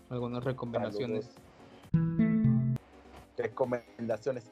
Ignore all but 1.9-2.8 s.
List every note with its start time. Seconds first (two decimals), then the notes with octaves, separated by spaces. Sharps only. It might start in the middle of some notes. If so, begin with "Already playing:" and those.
1.94 E3
2.19 A3
2.44 C3